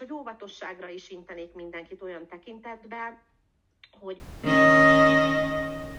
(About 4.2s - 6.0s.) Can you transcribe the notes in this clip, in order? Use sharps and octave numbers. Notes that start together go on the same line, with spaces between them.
D#3 C#4 D#5